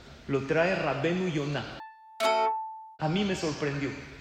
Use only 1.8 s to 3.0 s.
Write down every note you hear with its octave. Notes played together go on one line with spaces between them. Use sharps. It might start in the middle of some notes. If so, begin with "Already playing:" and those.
Already playing: A5
A3 C#4 F#4 A4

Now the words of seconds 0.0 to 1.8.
Lo trae Rabbenu Yonah.